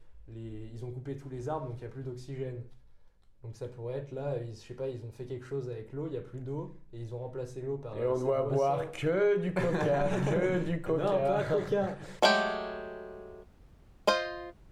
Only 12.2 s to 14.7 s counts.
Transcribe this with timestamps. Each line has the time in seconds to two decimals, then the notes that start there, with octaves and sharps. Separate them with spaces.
12.22 F#3 G#3 A3 G4
14.07 F4 C5 D#5